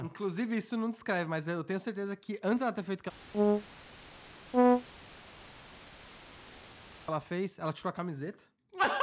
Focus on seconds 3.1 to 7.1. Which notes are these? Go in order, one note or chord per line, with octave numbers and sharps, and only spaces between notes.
G#3
B3